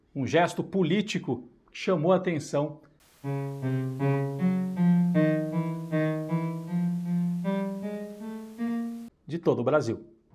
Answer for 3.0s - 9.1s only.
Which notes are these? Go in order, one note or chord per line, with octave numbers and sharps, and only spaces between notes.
C#3
C3
C#3
F#3
F3
D#3
E3
D#3
E3
F3
F3
G3
G#3
A3
A#3